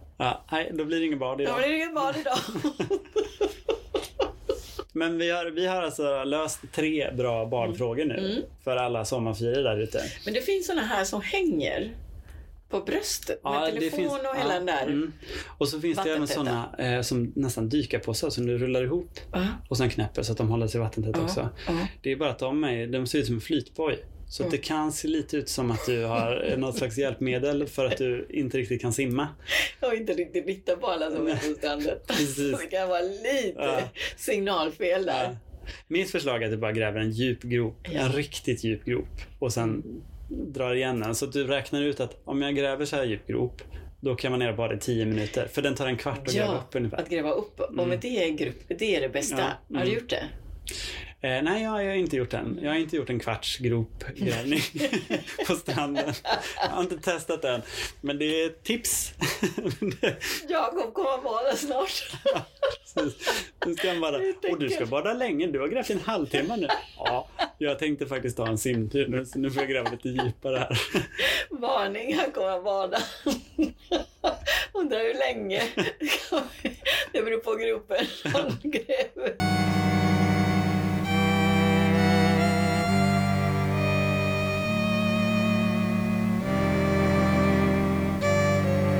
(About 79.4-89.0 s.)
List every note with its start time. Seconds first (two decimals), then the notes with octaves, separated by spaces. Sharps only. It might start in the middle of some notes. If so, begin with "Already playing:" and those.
Already playing: G2 D#3 F#3 F#5
79.72 F#5
81.06 G2 E3 G3 G5
81.95 F#5
82.41 F5
82.85 G2 D3 G3
83.74 D#5
84.64 A2 F#3
86.44 F2 C3 D#3 G3 D5
88.22 G2 D3 F3 D5
88.68 C#5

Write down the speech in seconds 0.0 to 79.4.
Ja, nej, då blir det ingen bad då idag. blir det inget bad idag. Men vi har, vi har alltså löst tre bra badfrågor nu Mm. för alla sommarfirare där ute. Men det finns såna här som hänger på bröstet med telefon och hela den där. mm. Och så finns det även sådana eh, som nästan dykarpåsar som du rullar ihop Ja, och sen knäpper så att de håller sig vattentätt ja, också. ja. Det är bara att de, är, de ser ut som en flytboj. Så att det kan se lite ut som att du har något slags hjälpmedel för att du inte riktigt kan simma. Och inte riktigt lita på alla som är på stranden. Det kan vara lite Ja. signalfel där. Ja. Mitt förslag är att du bara gräver en djup grop, Ja. en riktigt djup grop och sen drar igen den. Så du räknar ut att om jag gräver så här djup grop, då kan man ner bara i 10 minuter. För den tar en kvart att gräva Ja, upp ungefär. att gräva upp. Och med det är, grupp, det är det bästa. Ja, Har du mm. gjort det? Eh, nej, jag, jag har inte gjort den. Jag har inte gjort en kvarts gropgrävning på stranden. Jag har inte testat den. Men det är ett tips. Jakob kommer bada snart. du ska bara, och du ska bada länge. Du har grävt en halvtimme nu. Ja, jag tänkte faktiskt ta en simtur nu, så nu får jag gräva lite djupare här. Varning, han kommer bada. Undrar hur länge. Det beror på gruppen han gräver.